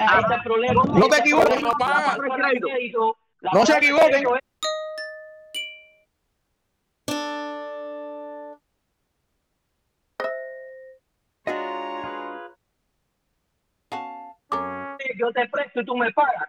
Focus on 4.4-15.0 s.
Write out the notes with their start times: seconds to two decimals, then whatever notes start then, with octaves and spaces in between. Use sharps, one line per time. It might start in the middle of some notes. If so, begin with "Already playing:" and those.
4.63 D#5 D#6
4.98 A6
5.55 D7 F#7
7.08 D4 A4
10.20 C5 D#5 E5 A#6
11.47 G#3 D4 F4 F#4 C#5 D#5 A#5
12.04 F4 G#4 B4
13.92 B3 C#4 F#4 F5 A5
14.52 F#2 C4 C#4 A4 A#4 D6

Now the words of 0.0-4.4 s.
problema. No te equivoques. No paga. La No se equivoquen.